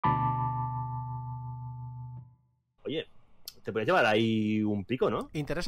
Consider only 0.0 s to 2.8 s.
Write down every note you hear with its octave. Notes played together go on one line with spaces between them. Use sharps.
D2 B2 A5 B5 D6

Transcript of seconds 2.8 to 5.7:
oye, te podrías llevar ahí un pico, ¿no? Interés